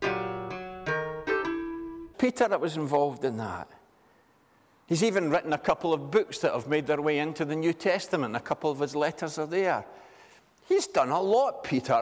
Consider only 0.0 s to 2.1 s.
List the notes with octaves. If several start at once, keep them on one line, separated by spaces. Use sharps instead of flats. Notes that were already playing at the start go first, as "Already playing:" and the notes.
A#2 F#3 G#3 F4 G4
F#3
D#3 A#4
D#4 G4 A4 C5
E4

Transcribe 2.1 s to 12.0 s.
Peter that was involved in that. He's even written a couple of books that have made their way into the New Testament. A couple of his letters are there. He's done a lot, Peter